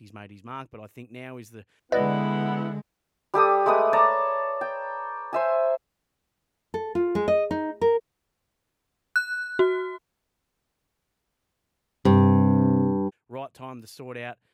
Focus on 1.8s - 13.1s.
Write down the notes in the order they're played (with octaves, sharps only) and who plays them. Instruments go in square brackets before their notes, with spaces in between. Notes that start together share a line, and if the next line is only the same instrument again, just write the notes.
[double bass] D3 G#3 [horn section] B3 E4 F#5 [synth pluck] B4 D5 D#5
[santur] G3 G4 A4 D#6
G#3 A3 B4 D#6
C#5 D5 A5 A#5
G5
C5 E5 G#5
[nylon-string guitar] A4
F4
G#3
D#5
D#4
A#4
[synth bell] F#6
F#4
[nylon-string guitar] G2 [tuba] C3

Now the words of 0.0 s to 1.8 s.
He's made his mark, but I think now is the